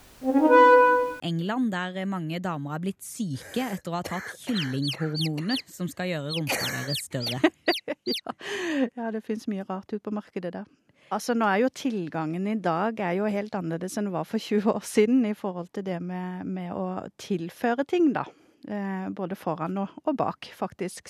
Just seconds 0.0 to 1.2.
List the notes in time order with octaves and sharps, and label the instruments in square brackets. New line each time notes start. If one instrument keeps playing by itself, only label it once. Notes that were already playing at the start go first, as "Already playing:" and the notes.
[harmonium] C4
C#4
D#4
B4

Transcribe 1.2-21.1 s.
England, der mange damer har blitt syke etter å ha tatt kyllinghormoner som skal gjøre rumpa deres større. Ja, det finnes mye rart ute på markedet der. Altså, nå er jo tilgangen i dag er jo helt annerledes enn det var for 20 år siden i forhold til det med, med å tilføre ting, da. Eh, både foran og, og bak, faktisk.